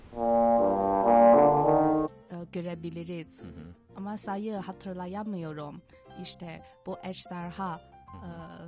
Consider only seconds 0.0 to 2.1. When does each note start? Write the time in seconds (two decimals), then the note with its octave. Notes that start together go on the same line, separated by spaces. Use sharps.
0.15 A#2
0.60 G2
1.04 A#2
1.34 D3
1.65 D#3